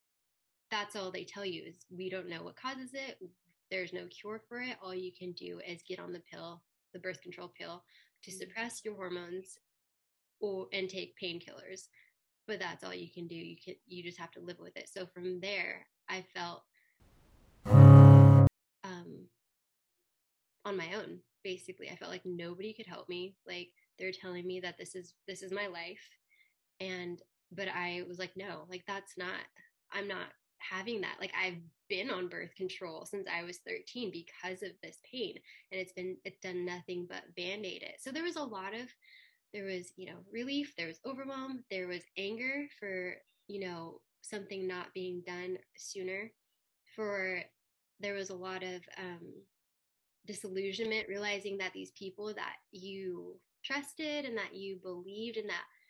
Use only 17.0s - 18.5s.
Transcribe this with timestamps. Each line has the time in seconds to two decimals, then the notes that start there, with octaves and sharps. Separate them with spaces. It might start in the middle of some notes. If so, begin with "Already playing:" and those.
17.68 G#2 C#3